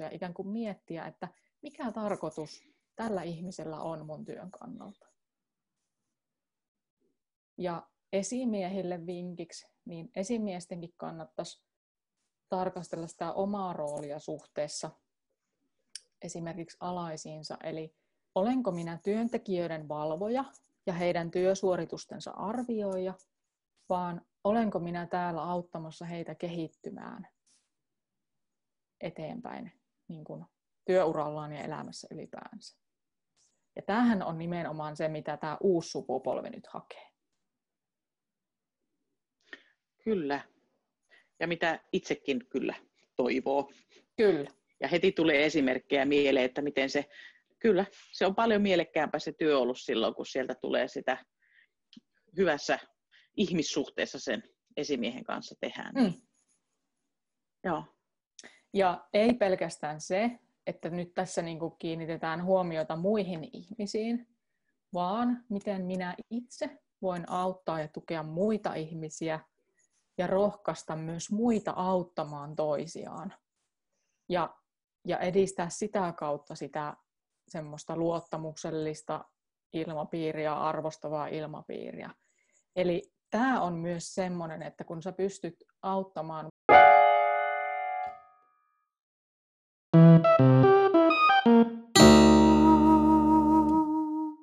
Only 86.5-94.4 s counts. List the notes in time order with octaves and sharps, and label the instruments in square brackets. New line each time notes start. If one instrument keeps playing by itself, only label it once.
[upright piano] G#4 D5 F5 F#5
[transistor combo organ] E3
E5
C3
G4
E4
D#6
G5
A#3
[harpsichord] D2 G4 [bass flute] D#4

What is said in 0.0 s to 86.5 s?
ja ikään kuin miettiä, että mikä tarkoitus tällä ihmisellä on mun työn kannalta. Ja esimiehille vinkiksi, niin esimiestenkin kannattaisi tarkastella sitä omaa roolia suhteessa esimerkiksi alaisiinsa. Eli olenko minä työntekijöiden valvoja ja heidän työsuoritustensa arvioija, vaan olenko minä täällä auttamassa heitä kehittymään eteenpäin niin kuin työurallaan ja elämässä ylipäänsä. Ja tämähän on nimenomaan se, mitä tämä uusi sukupolvi nyt hakee. Kyllä. Ja mitä itsekin kyllä toivoo. Kyllä. Ja heti tulee esimerkkejä mieleen, että miten se, kyllä, se on paljon mielekkäämpää se työ ollut silloin, kun sieltä tulee sitä hyvässä ihmissuhteessa sen esimiehen kanssa tehdään. Mm. Joo. Ja ei pelkästään se, että nyt tässä niin kuin kiinnitetään huomiota muihin ihmisiin, vaan miten minä itse voin auttaa ja tukea muita ihmisiä ja rohkaista myös muita auttamaan toisiaan. Ja, ja edistää sitä kautta sitä semmoista luottamuksellista ilmapiiriä, arvostavaa ilmapiiriä. Eli tämä on myös semmoinen, että kun sä pystyt auttamaan